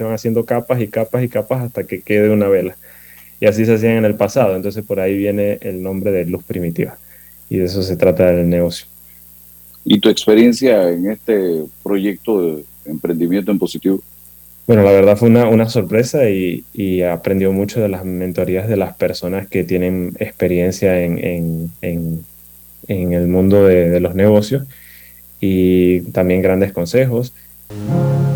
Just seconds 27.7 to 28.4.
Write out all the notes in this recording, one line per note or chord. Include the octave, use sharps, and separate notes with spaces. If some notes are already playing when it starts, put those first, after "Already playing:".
Already playing: G#2
C#3 F3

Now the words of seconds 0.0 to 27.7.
van haciendo capas y capas y capas hasta que quede una vela. Y así se hacían en el pasado, entonces por ahí viene el nombre de luz primitiva. Y de eso se trata el negocio. ¿Y tu experiencia en este proyecto de emprendimiento en positivo? Bueno, la verdad fue una, una sorpresa y, y, aprendió mucho de las mentorías de las personas que tienen experiencia en, en, en, en el mundo de, de, los negocios y también grandes consejos